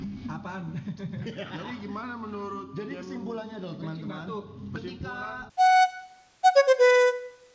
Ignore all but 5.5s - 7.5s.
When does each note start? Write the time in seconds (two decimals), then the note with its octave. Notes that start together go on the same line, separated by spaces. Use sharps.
5.58 F#5
6.44 F#5
6.55 C#5
6.67 C5
6.79 B4